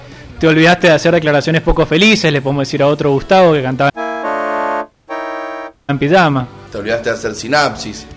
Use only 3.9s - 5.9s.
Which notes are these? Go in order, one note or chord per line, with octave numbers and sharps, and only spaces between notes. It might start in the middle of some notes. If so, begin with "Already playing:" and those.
A#3 E4 G#5
A3 D4 F4 C#5 D#5
D#4 E4 A#4 C#5 G5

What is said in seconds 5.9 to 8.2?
en pijama. Te olvidaste de hacer sinapsis.